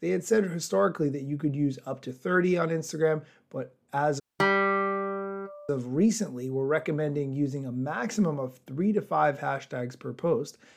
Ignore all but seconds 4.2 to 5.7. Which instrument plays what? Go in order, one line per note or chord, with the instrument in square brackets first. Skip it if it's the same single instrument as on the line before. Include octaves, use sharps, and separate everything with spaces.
[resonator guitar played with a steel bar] G3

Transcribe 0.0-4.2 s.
They had said historically that you could use up to 30 on Instagram, but as